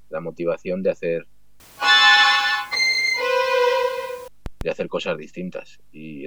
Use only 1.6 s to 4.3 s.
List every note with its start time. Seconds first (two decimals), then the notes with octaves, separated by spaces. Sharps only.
1.82 G#5 C6 C#6 E6 F#6 A6
2.72 C7
3.17 B4 C5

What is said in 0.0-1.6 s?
la motivación de hacer